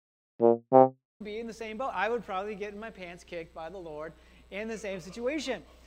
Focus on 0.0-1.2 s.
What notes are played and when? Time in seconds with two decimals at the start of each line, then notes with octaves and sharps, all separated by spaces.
0.41 A#2
0.73 C3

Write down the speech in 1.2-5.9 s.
be in the same boat. I would probably get in my pants kicked by the Lord in the same situation.